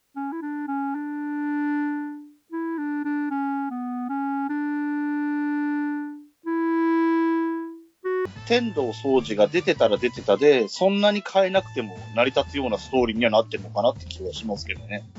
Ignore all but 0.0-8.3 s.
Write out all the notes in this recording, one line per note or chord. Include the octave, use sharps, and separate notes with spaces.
C#4
E4
D4
C#4
D4
E4
D4
D4
C#4
B3
C#4
D4
E4
F#4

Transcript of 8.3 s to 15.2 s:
天道掃除が出てたら出てたで、そんなに変えなくても成り立つようなストーリーにはなってるのかなって気はしますけどね。